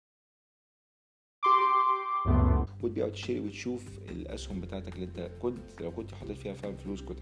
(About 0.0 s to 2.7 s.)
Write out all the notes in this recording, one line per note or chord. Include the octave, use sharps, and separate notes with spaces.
G4 C6 D6
C#2 F#2 A2 A3 B3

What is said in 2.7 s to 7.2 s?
وتبيع وتشتري وتشوف الأسهم بتاعتك اللي أنت كنت لو كنت حاطط فيها فعلا فلوس كنت